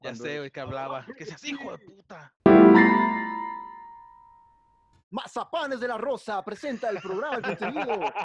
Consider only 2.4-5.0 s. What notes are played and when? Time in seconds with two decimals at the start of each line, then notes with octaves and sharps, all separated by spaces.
2.46 G3 A3 B3 E4 F4 G4
2.74 A#5 B5 A6 A#6 C7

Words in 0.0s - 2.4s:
Ya sé, el- que hablaba. Que seas hijo de puta.